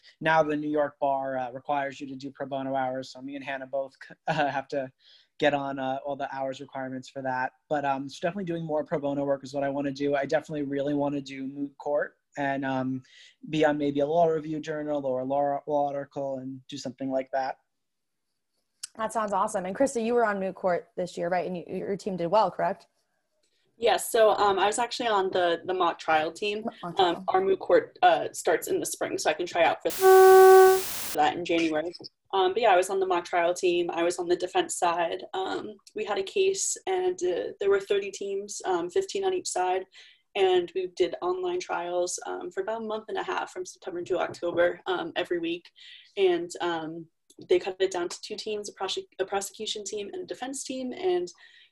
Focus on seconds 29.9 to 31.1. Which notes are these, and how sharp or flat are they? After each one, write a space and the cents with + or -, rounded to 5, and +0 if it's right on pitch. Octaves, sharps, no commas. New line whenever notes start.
F#4 +40